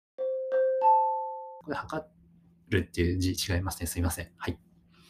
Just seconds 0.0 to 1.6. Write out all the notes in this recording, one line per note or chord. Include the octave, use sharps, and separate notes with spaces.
C5
C5
A5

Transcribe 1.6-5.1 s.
これ測るっていう字違いますね。すいません。はい。